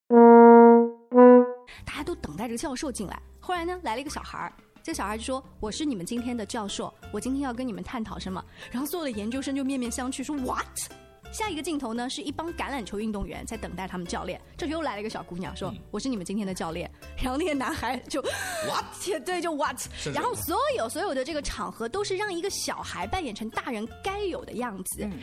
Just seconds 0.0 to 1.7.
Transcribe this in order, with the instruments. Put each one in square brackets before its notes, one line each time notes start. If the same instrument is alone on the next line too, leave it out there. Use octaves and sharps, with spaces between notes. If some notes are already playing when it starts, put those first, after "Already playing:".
[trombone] A#3
B3